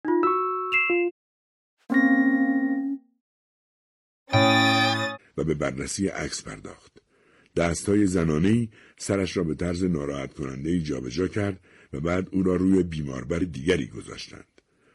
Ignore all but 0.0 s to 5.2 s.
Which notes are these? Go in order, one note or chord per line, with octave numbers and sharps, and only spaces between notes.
D#4 F4
F#4 C#6 E6
C7 E7 F7
F4
A#3 C4 C#4 A#6
A2 C#4 G5 D#6 A6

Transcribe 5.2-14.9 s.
و به بررسی عکس پرداخت. دستهای زنانهی سرش را به طرز ناراحت کننده جابجا کرد و بعد او را روی بیماربر دیگری گذاشتند.